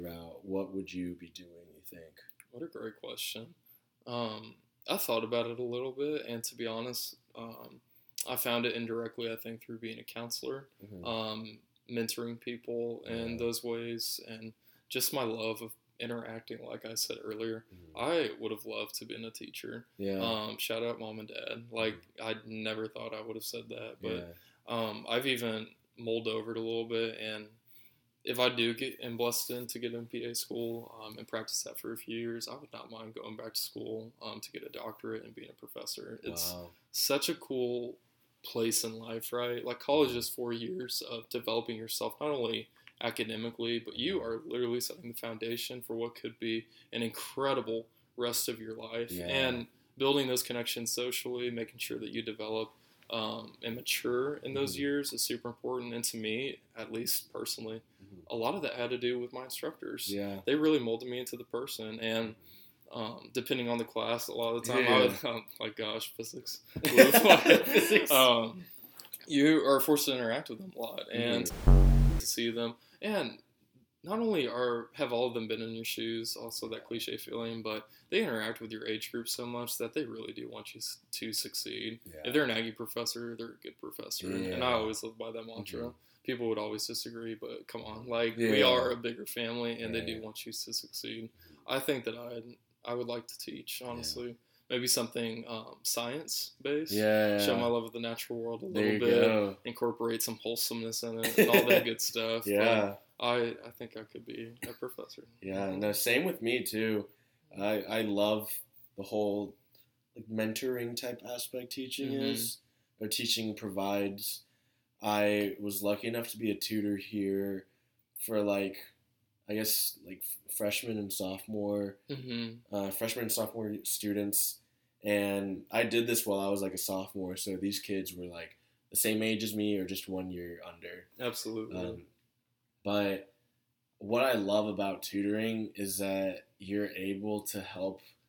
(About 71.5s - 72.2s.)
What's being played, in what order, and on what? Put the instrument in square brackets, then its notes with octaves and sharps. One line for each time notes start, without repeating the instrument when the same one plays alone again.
[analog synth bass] F#1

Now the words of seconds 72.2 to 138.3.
to see them and not only are have all of them been in your shoes also that cliche feeling but they interact with your age group so much that they really do want you to succeed. Yeah. if they're an aggie professor they're a good professor and i Mm-hmm. always live by that mantra. People would always disagree, but come on, like we are a bigger family, and they do want you to succeed. I think that I I would like to teach honestly, maybe something um, science based. yeah. Show my love of the natural world a little bit. go. Incorporate some wholesomeness in it and all that good stuff. Yeah. I I think I could be a professor. Yeah, no, same with me too. I I love the whole like mentoring type aspect teaching Mhm. is or teaching provides. I was lucky enough to be a tutor here for like I guess like freshman and sophomore hmm uh, freshman and sophomore students, And I did this while I was like a sophomore, so these kids were like the same age as me or just one year under. Absolutely. Um, but what I love about tutoring is that you're able to help